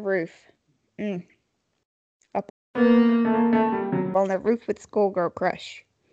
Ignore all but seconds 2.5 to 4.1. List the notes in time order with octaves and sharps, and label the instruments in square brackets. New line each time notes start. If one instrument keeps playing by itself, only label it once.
[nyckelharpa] A#3 [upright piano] B3
[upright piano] A3
A#3
A3
G3
F#3